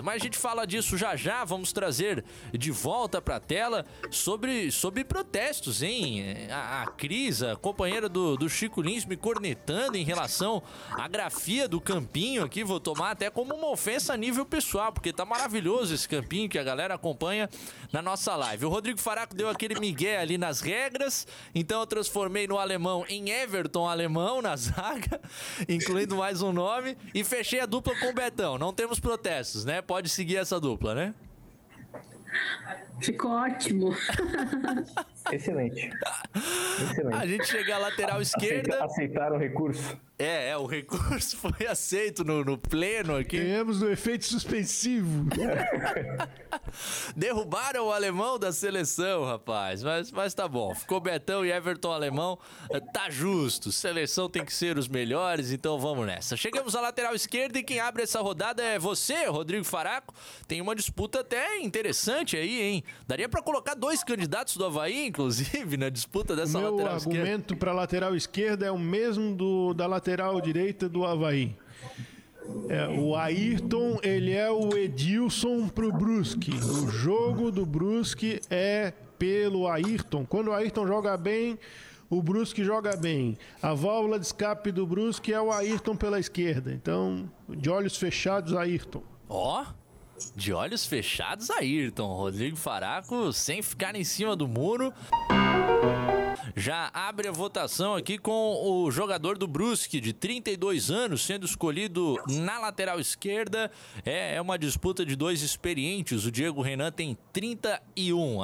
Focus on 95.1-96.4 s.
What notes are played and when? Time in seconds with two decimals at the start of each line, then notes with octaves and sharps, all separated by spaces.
95.12 A#5
95.30 C2
95.53 F#4
95.68 A#4
95.82 B2
96.08 G4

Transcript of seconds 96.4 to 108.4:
já abre a votação aqui com o jogador do Brusque, de 32 anos, sendo escolhido na lateral esquerda. É, é uma disputa de dois experientes. O Diego Renan tem 31.